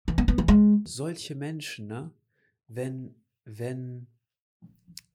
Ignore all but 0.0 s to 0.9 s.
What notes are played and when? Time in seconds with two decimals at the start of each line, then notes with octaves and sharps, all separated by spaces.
0.08 E3
0.18 B3
0.28 B3
0.38 E3
0.48 G#3